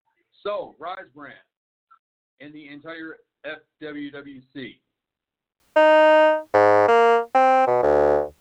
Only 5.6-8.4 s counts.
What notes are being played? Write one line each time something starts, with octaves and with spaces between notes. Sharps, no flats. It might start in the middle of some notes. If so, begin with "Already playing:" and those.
D#4
G#2
A#3
C4
B2
D2